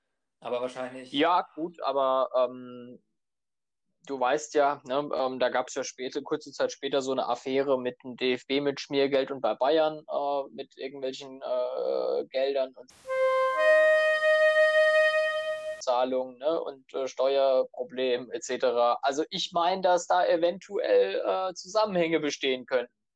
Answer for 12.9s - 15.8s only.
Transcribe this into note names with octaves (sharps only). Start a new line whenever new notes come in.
C5
D#5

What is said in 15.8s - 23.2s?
Zahlungen ne, und äh, Steuerproblemen etc. Also ich meine, dass da eventuell äh, Zusammenhänge bestehen können.